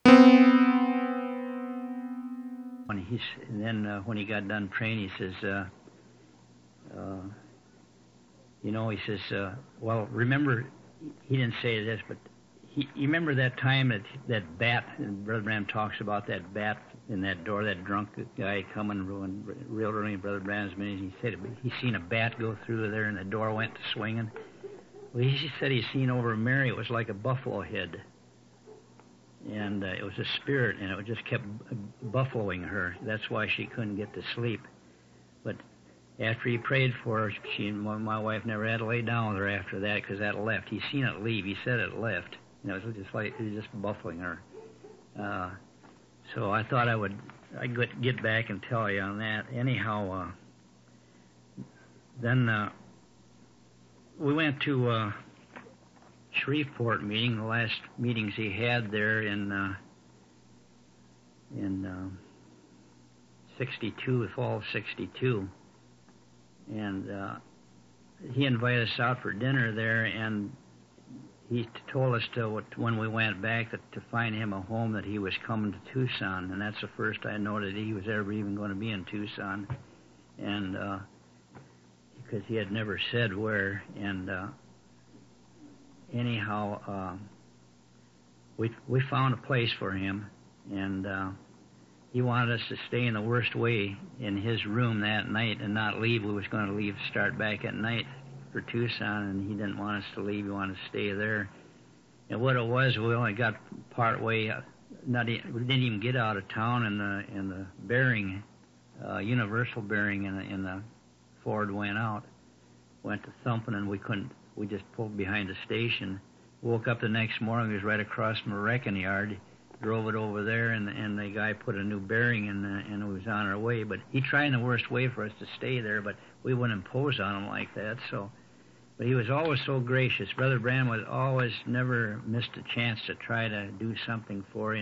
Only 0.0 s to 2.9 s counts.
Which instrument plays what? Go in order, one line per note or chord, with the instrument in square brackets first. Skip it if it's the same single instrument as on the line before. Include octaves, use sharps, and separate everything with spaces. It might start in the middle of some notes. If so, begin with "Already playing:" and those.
[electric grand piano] B3 C4